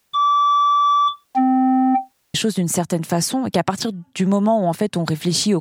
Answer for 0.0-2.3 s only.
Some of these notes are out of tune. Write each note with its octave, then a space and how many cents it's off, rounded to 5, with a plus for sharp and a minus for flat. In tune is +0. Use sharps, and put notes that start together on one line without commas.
D6 -25
C4 -15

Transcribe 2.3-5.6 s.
choses d'une certaine façon et qu'à partir du moment où en fait on réfléchit au